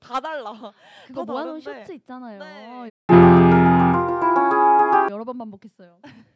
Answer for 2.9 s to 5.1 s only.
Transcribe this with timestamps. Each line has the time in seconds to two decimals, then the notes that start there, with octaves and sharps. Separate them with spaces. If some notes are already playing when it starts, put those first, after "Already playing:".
3.09 F2 C3 F3 G#4
3.22 G4
3.37 G#4
3.51 A#4
3.66 G#4
3.80 G4
3.93 F4
4.08 F4
4.21 E4
4.36 C#4
4.51 G#4
4.79 G#4
4.92 G4